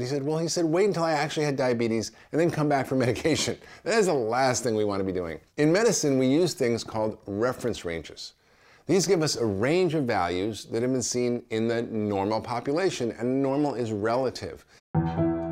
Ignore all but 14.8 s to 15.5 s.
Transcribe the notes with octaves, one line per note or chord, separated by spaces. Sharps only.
E2
E2 E4